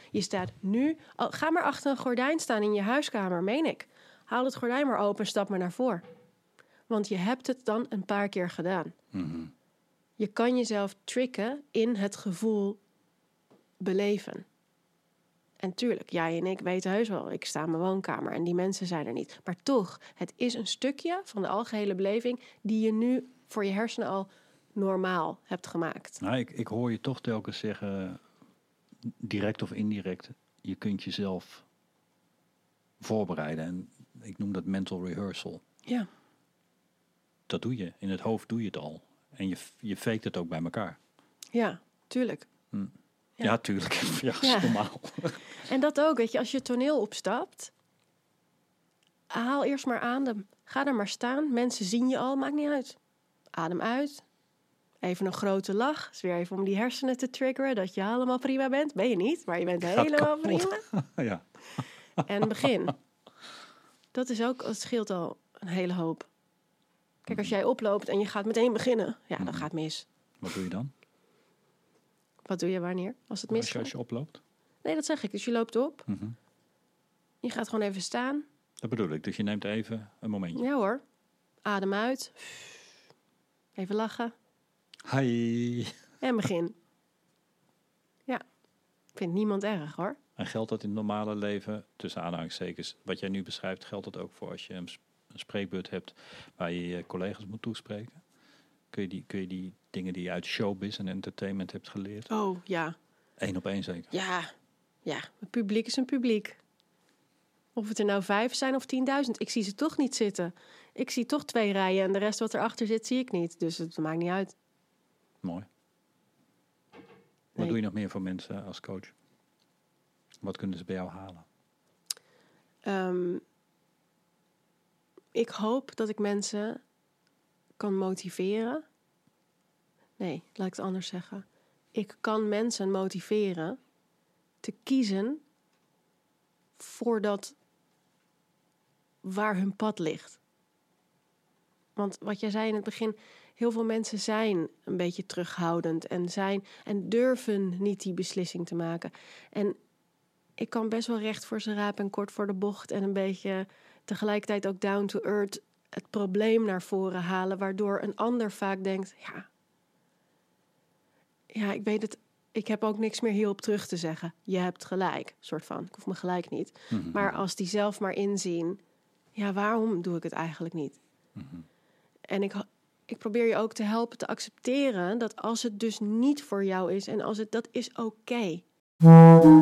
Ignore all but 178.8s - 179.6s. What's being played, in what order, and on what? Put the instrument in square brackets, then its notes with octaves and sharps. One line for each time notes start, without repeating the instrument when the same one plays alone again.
[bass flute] E3
D#4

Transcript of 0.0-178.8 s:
Je staat nu. Oh, ga maar achter een gordijn staan in je huiskamer, meen ik. Haal het gordijn maar open en stap maar naar voren. Want je hebt het dan een paar keer gedaan. Je kan jezelf tricken in het gevoel beleven. En tuurlijk, jij en ik weten heus wel, ik sta in mijn woonkamer en die mensen zijn er niet. Maar toch, het is een stukje van de algehele beleving die je nu voor je hersenen al normaal hebt gemaakt. Nou, ik, ik hoor je toch telkens zeggen, direct of indirect, je kunt jezelf voorbereiden. En ik noem dat mental rehearsal. Ja, Dat doe je. In het hoofd doe je het al. En je, je faked het ook bij elkaar. ja, tuurlijk. Ja, Ja. tuurlijk. Ja, normaal. En dat ook, weet je, als je toneel opstapt, haal eerst maar adem. Ga er maar staan. Mensen zien je al, maakt niet uit. Adem uit. Even een grote lach. Is weer even om die hersenen te triggeren dat je helemaal prima bent. Ben je niet, maar je bent helemaal kapot. prima. ja. En begin. Dat is ook, het scheelt al een hele hoop. Kijk, als jij oploopt en je gaat meteen beginnen, ja, dat gaat mis. Wat doe je dan? Wat doe je wanneer? Als het misgaat? als je oploopt? Nee, dat zeg ik. Dus je loopt op. Mhm. Je gaat gewoon even staan. Dat bedoel ik. Dus je neemt even een momentje. Ja hoor. Adem uit. Even lachen. Hi. En begin. Ja. Vindt niemand erg hoor. En geldt dat in het normale leven, tussen aanhalingstekens, wat jij nu beschrijft, geldt dat ook voor als je een, een spreekbeurt hebt waar je je collega's moet toespreken? Kun je die, kun je die dingen die je uit showbiz en entertainment hebt geleerd, Oh ja. één op één zeker? Ja. Ja. Het publiek is een publiek. Of het er nou vijf zijn of tienduizend. Ik zie ze toch niet zitten. Ik zie toch twee rijen en de rest wat erachter zit zie ik niet. Dus het maakt niet uit. Mooi. Wat Nee. doe je nog meer voor mensen als coach? Wat kunnen ze bij jou halen? Ehm, ik hoop dat ik mensen kan motiveren. Nee, laat ik het anders zeggen. Ik kan mensen motiveren te kiezen voor dat waar hun pad ligt. Want wat jij zei in het begin, heel veel mensen zijn een beetje terughoudend en zijn en durven niet die beslissing te maken. En ik kan best wel recht voor ze rapen en kort voor de bocht en een beetje tegelijkertijd ook down to earth het probleem naar voren halen, waardoor een ander vaak denkt: ja, ja, ik weet het, ik heb ook niks meer hierop terug te zeggen. Je hebt gelijk, soort van. Ik hoef me gelijk niet. Maar als die zelf maar inzien, ja, waarom doe ik het eigenlijk niet? En ik, ik probeer je ook te helpen te accepteren dat als het dus niet voor jou is en als het dat is oké.